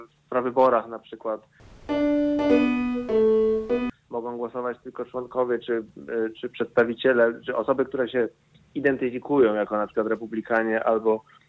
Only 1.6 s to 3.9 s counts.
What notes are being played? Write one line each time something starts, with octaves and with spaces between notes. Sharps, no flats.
D4
D4
B3
A3
B3